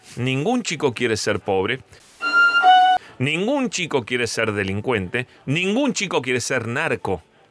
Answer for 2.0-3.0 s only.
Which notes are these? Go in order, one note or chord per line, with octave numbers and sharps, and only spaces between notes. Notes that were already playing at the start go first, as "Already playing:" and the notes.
F6
F#5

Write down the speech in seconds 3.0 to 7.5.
Ningún chico quiere ser delincuente, ningún chico quiere ser narco.